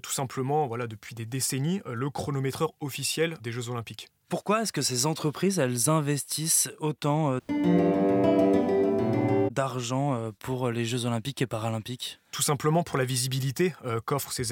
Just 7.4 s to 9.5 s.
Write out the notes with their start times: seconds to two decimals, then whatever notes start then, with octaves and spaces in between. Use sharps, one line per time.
7.49 D4
7.56 G2
7.64 F3
7.78 G4
7.94 B3
8.09 B2
8.24 E4
8.39 G4
8.53 B3
8.68 G2 G4
8.83 A3
8.90 A2
8.98 B2
9.13 D4
9.28 G4